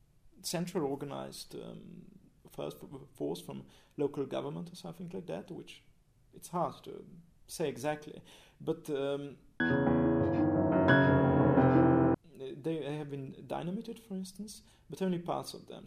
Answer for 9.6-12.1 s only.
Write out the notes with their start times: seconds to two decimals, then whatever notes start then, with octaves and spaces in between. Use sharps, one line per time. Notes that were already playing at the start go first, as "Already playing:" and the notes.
Already playing: E2 F#6 G#6
9.70 C#3
9.87 E2
10.04 E3
10.20 G1
10.37 D#3
10.55 F#2
10.72 F#2
10.88 C#3 F#6 G#6
11.06 F1
11.23 D#2
11.40 F1
11.57 C3
11.75 E3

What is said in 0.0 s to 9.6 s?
central organized um, first force from local government or something like that, which it's hard to say exactly. But um,